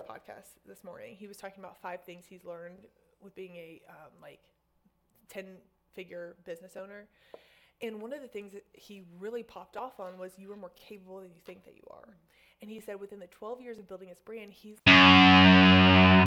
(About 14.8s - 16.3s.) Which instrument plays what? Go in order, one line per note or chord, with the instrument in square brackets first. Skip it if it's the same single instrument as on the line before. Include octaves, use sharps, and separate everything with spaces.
[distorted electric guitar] F#2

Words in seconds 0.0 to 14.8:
podcast this morning. He was talking about five things he's learned with being a um, like ten figure business owner. And one of the things that he really popped off on was you are more capable than you think that you are. Mm-hmm. And he said within the 12 years of building his brand, he's